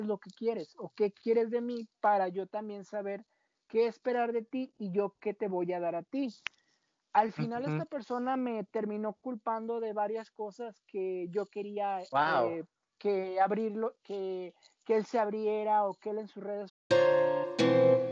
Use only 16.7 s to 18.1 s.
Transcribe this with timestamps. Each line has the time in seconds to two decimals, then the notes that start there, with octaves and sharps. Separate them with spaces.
16.91 D3 F4 C5 C#5 A#5
17.59 B2 E3 F3 C4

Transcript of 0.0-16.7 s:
es lo que quieres? ¿O qué quieres de mí para yo también saber qué esperar de ti y yo qué te voy a dar a ti? Al final esta persona me terminó culpando de varias cosas que yo quería Wow. eh, que abrirlo, que, que él se abriera o que él en sus redes